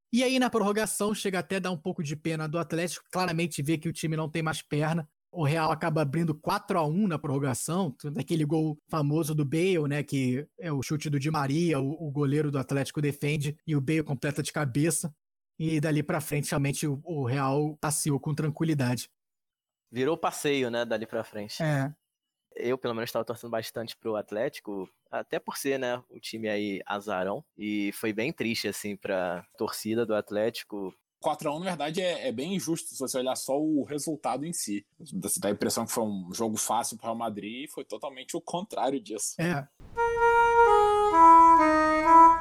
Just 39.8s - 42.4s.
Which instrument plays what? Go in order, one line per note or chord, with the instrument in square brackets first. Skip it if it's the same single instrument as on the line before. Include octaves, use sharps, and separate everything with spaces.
[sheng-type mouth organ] A#4
A#4
A#4
G#4
E4
D#4
E4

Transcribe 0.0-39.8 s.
E aí na prorrogação chega até a dar um pouco de pena do Atlético, claramente vê que o time não tem mais perna o Real acaba abrindo 4 a 1 na prorrogação, daquele gol famoso do Bale, né, que é o chute do Di Maria, o, o goleiro do Atlético defende e o Bale completa de cabeça. E dali para frente, realmente, o, o Real passeou com tranquilidade. Virou passeio, né, dali para frente. É. Eu, pelo menos, estava torcendo bastante pro Atlético, até por ser, né, um time aí azarão. E foi bem triste, assim, pra torcida do Atlético 4x1, na verdade, é, é, bem injusto se você olhar só o resultado em si. Você dá a impressão que foi um jogo fácil para o Real Madrid e foi totalmente o contrário disso. É.